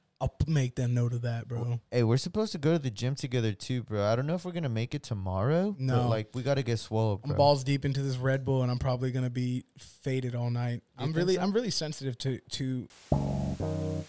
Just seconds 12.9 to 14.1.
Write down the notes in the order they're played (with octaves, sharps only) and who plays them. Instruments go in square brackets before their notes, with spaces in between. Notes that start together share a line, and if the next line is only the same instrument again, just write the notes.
[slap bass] F#1 C#2
F#2 D#3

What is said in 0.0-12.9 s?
I'll make them note of that, bro. Hey, we're supposed to go to the gym together too, bro. I don't know if we're gonna make it tomorrow. No. like we gotta get swole, I'm balls deep into this Red Bull, and I'm probably gonna be faded all night. I'm really, so? I'm really sensitive to to